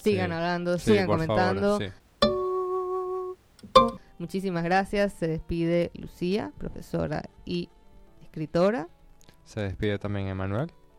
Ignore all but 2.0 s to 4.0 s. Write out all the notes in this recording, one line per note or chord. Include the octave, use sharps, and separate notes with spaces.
F#4 D5
A#3 C5 D6